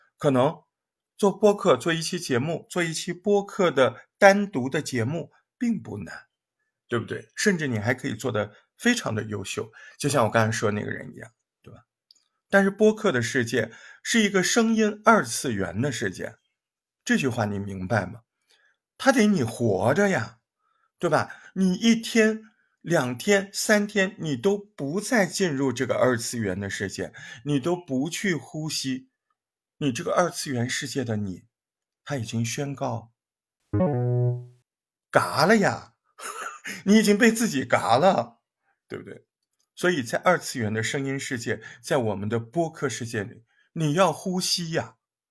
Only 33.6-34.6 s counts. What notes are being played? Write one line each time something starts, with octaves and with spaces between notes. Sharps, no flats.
G#2
F#3
D3
B2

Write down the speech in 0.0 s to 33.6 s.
可能做播客做一期节目，做一期播客的单独的节目并不难，对不对？甚至你还可以做的非常的优秀，就像我刚才说那个人一样，对吧？但是播客的世界是一个声音二次元的世界，这句话你明白吗？他得你活着呀，对吧？你一天、两天、三天，你都不再进入这个二次元的世界，你都不去呼吸，你这个二次元世界的你，他已经宣告，